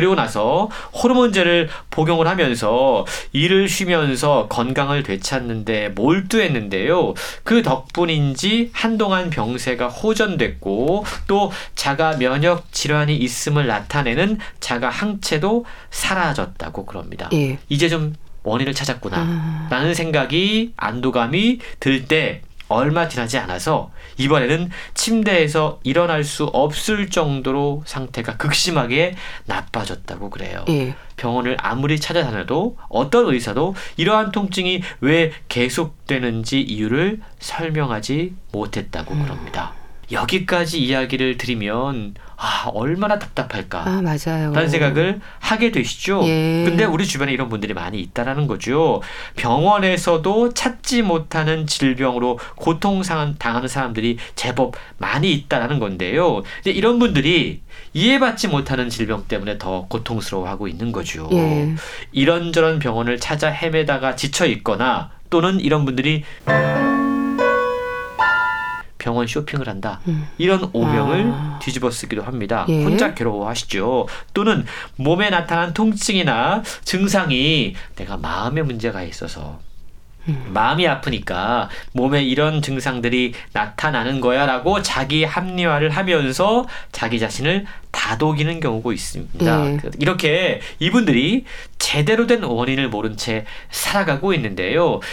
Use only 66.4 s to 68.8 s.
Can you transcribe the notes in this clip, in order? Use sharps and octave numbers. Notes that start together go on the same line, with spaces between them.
D2 D3 C5 E5 A6
A#3 C#4
B4 C#5
A5 B5 F6 A6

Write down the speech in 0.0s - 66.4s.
그리고 나서 호르몬제를 복용을 하면서 일을 쉬면서 건강을 되찾는데 몰두했는데요. 그 덕분인지 한동안 병세가 호전됐고 또 자가 면역 질환이 있음을 나타내는 자가 항체도 사라졌다고 그럽니다. 예. 이제 좀 원인을 찾았구나. 아. 라는 생각이 안도감이 들때 얼마 지나지 않아서 이번에는 침대에서 일어날 수 없을 정도로 상태가 극심하게 나빠졌다고 그래요. 예. 병원을 아무리 찾아다녀도 어떤 의사도 이러한 통증이 왜 계속되는지 이유를 설명하지 못했다고 음. 그럽니다. 여기까지 이야기를 드리면 아 얼마나 답답할까 아, 맞아요. 라는 생각을 하게 되시죠. 예. 근데 우리 주변에 이런 분들이 많이 있다라는 거죠. 병원에서도 찾지 못하는 질병으로 고통 당하는 사람들이 제법 많이 있다라는 건데요. 이제 이런 분들이 이해받지 못하는 질병 때문에 더 고통스러워하고 있는 거죠. 예. 이런저런 병원을 찾아 헤매다가 지쳐 있거나 또는 이런 분들이